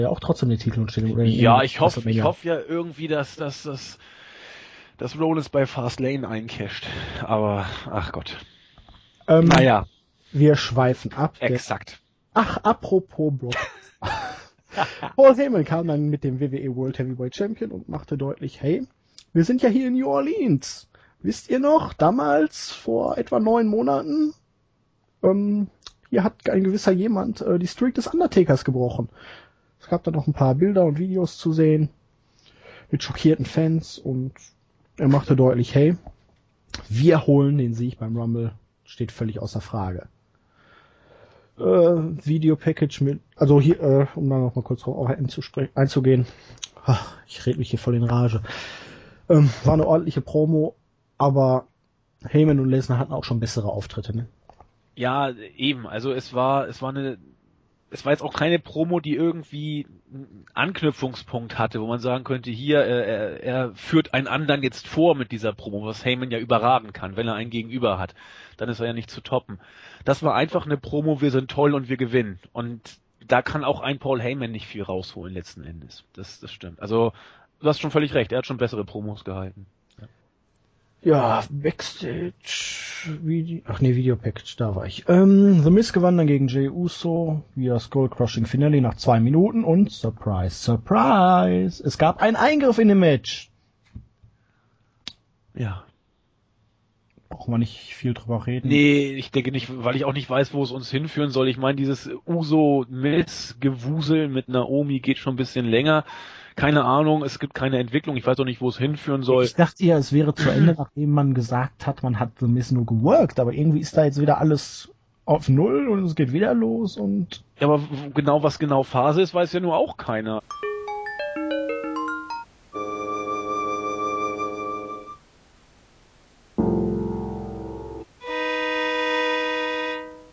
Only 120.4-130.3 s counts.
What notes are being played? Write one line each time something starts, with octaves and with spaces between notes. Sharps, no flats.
D6
G#4
G#5
A6
D5
D#4
C#5
A#4
D#4
C6
F6
A#5
D2 G#2 D6
C2 A2 F3 A3
D#4 B4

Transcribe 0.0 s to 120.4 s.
ja auch trotzdem den Titel und steht im Ja, ich hoffe, ich hoffe ja irgendwie, dass, dass, dass, dass Rollins bei Fastlane eincasht. Aber, ach Gott. Ähm, naja. Wir schweifen ab. Exakt. Ach, apropos Brock. Paul Heyman kam dann mit dem WWE World Heavyweight Champion und machte deutlich, hey, wir sind ja hier in New Orleans. Wisst ihr noch, damals, vor etwa neun Monaten, ähm, hier hat ein gewisser jemand äh, die Streak des Undertakers gebrochen. Es gab da noch ein paar Bilder und Videos zu sehen mit schockierten Fans und er machte deutlich, hey, wir holen den Sieg beim Rumble, steht völlig außer Frage. Äh, Video-Package mit, also hier, äh, um da noch mal kurz drauf einzugehen, ach, ich rede mich hier voll in Rage. Ähm, war eine ordentliche Promo, aber Heyman und Lesnar hatten auch schon bessere Auftritte, ne? Ja, eben. Also es war, es war eine, es war jetzt auch keine Promo, die irgendwie einen Anknüpfungspunkt hatte, wo man sagen könnte, hier, äh, er, er führt einen anderen jetzt vor mit dieser Promo, was Heyman ja überragen kann, wenn er einen Gegenüber hat. Dann ist er ja nicht zu toppen. Das war einfach eine Promo, wir sind toll und wir gewinnen. Und da kann auch ein Paul Heyman nicht viel rausholen letzten Endes. Das, das stimmt. Also, du hast schon völlig recht, er hat schon bessere Promos gehalten. Ja, Backstage, Video, ach nee, Video Package, da war ich. Ähm, The Miz gewann dann gegen Jay Uso via Skull Crushing Finale nach zwei Minuten und Surprise, Surprise, es gab einen Eingriff in dem Match. Ja. Brauchen wir nicht viel drüber reden. Nee, ich denke nicht, weil ich auch nicht weiß, wo es uns hinführen soll. Ich meine, dieses Uso-Miz-Gewusel mit Naomi geht schon ein bisschen länger keine Ahnung, es gibt keine Entwicklung, ich weiß auch nicht, wo es hinführen soll. Ich dachte ja, es wäre zu Ende, nachdem man gesagt hat, man hat The Miss nur geworkt, aber irgendwie ist da jetzt wieder alles auf Null und es geht wieder los und. Ja, aber genau was genau Phase ist, weiß ja nur auch keiner.